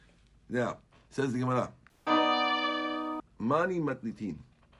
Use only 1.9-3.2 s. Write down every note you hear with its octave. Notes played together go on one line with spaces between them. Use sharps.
B3 D#4 D5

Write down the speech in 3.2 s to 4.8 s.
Mani Matnitin.